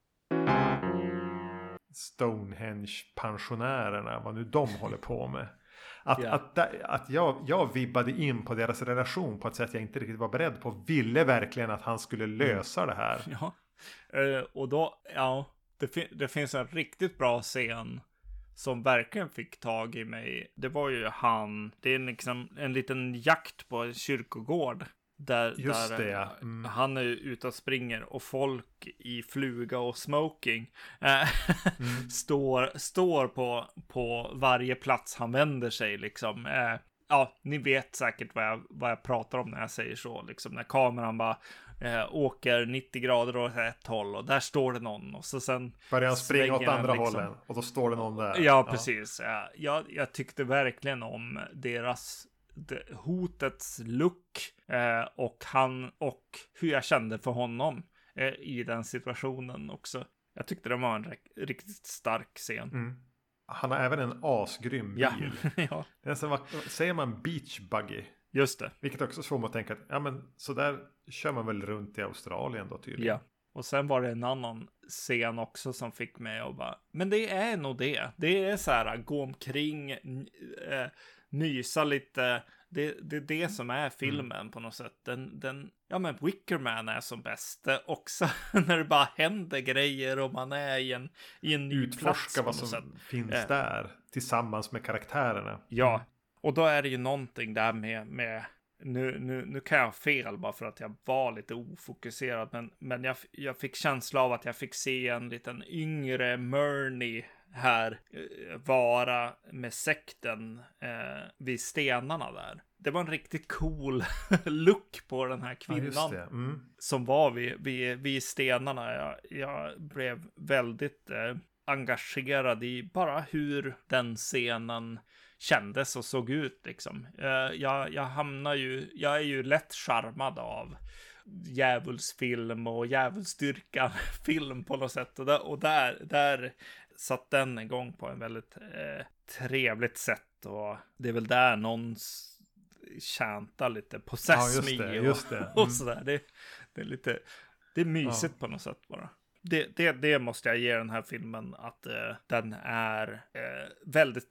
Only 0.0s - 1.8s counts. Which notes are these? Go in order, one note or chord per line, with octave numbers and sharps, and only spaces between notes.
E3 C#4 F#4
C#2 C3 G#5 C6
F#2 F3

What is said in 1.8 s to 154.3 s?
Stonehenge-pensionärerna, vad nu de håller på med. Att, yeah. att, att jag, jag vibbade in på deras relation på ett sätt jag inte riktigt var beredd på. Ville verkligen att han skulle mm. lösa det här. Ja, uh, och då, ja, det, fin det finns en riktigt bra scen som verkligen fick tag i mig. Det var ju han, det är liksom en liten jakt på en kyrkogård. Där, Just där det, ja. mm. han är ute och springer och folk i fluga och smoking äh, mm. står, står på, på varje plats han vänder sig liksom. Äh, ja, ni vet säkert vad jag, vad jag pratar om när jag säger så. Liksom när kameran bara äh, åker 90 grader åt ett håll och där står det någon. Och så sen börjar han springa åt andra liksom. hållet och då står det någon där. Ja, precis. Ja. Jag, jag tyckte verkligen om deras hotets look eh, och han och hur jag kände för honom eh, i den situationen också. Jag tyckte det var en riktigt stark scen. Mm. Han har även en asgrym bil. Ja. ja. Den som var, säger man beach buggy? Just det. Vilket också får mig att tänka att ja, men, så där kör man väl runt i Australien då tydligen. Ja. Och sen var det en annan scen också som fick mig att bara, men det är nog det. Det är så här, gå omkring, äh, nysa lite. Det, det är det som är filmen mm. på något sätt. Den, den, ja men Wickerman är som bäst. Också när det bara händer grejer och man är i en, i en ny Utforska vad som sätt. finns äh. där tillsammans med karaktärerna. Ja, och då är det ju någonting där med, med nu, nu, nu kan jag ha fel bara för att jag var lite ofokuserad, men, men jag, jag fick känsla av att jag fick se en liten yngre Murney här eh, vara med sekten eh, vid stenarna där. Det var en riktigt cool look på den här kvinnan. Ja, mm. Som var vid, vid, vid stenarna. Jag, jag blev väldigt eh, engagerad i bara hur den scenen kändes och såg ut liksom. Eh, jag, jag hamnar ju, jag är ju lätt charmad av djävulsfilm och djävulsdyrkan film på något sätt. Och där, och där, där satt den igång på en väldigt eh, trevligt sätt. Och det är väl där någon tjäntar lite Possess ja, just det, och, just det. Mm. och sådär. Det, det, är lite, det är mysigt ja. på något sätt bara det, det, det, måste jag ge den här filmen att eh, den är eh, väldigt